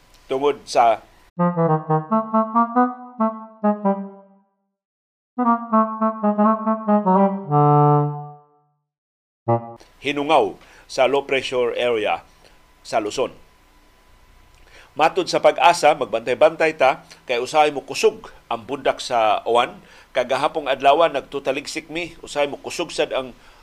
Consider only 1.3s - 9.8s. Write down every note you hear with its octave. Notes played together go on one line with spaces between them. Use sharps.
F3
E3
D#3
D#3
A3
A3
A#3
B3
A3
G#3
G3
B3
A#3
A3
A3
G#3
G#3
A3
A3
G#3
F#3
G3
D3
A#2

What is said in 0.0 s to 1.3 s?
Tungod sa